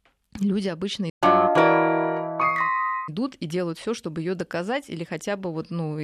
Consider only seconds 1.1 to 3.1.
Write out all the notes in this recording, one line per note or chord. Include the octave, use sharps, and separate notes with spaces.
G2 F#3 F4 D#5 F5 A5
E3 E4 F#4 A#4 D5
C#6 D#6 C7
C6 A#6 B6